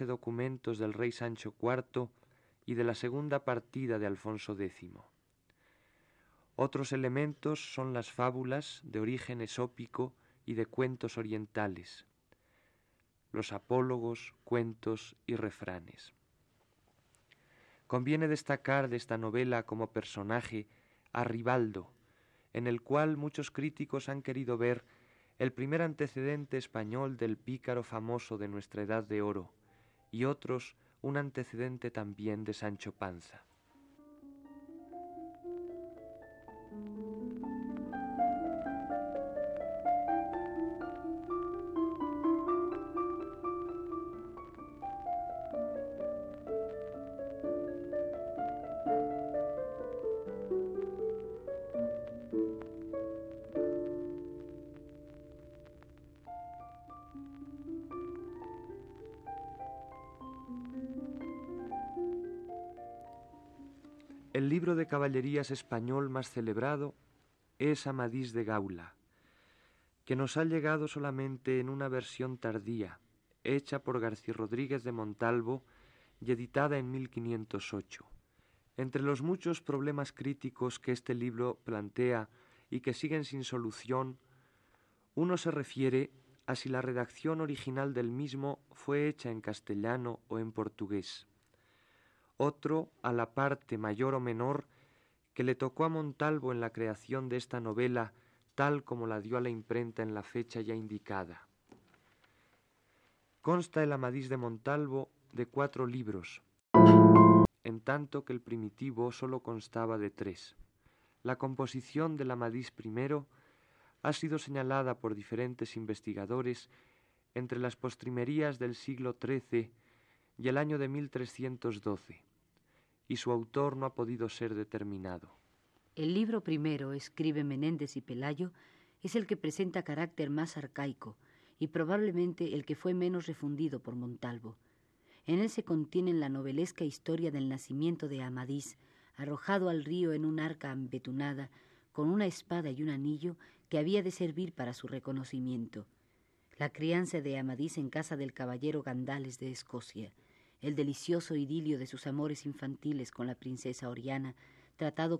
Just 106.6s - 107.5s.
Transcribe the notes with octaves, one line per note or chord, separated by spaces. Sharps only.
A2 F3 G#3 B5
C6